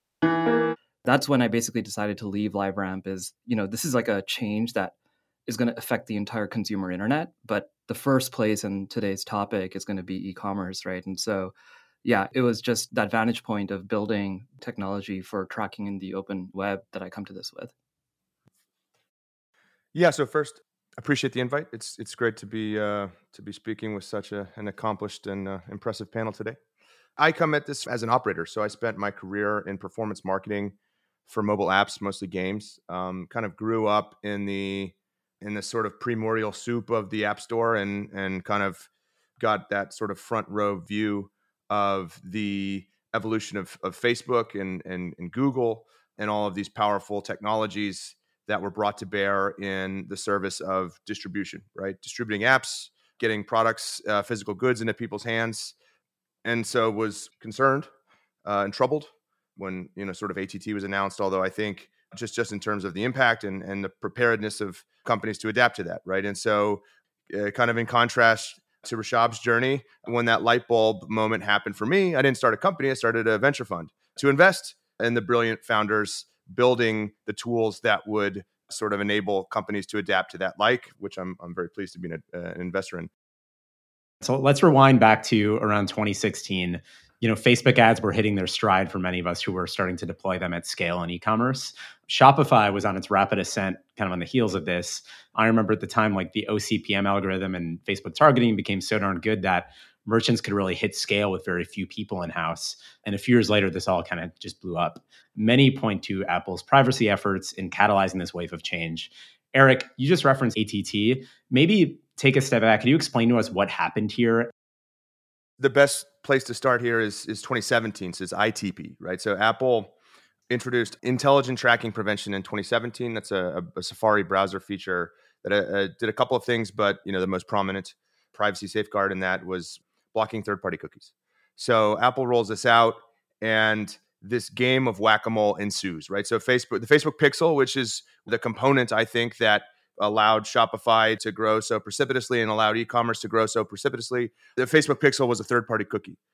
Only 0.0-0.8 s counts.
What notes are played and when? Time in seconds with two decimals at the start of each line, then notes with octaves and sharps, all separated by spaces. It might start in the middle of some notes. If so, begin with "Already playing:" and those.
0.22 E3
0.46 A#3